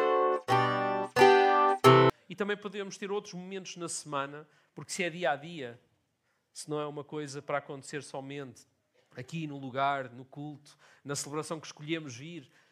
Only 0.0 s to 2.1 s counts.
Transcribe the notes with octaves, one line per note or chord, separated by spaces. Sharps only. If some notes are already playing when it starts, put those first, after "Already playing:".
Already playing: A3 D4 F#4 C5
B2 G3 D4
B3 D4 G4
C3 E3 A3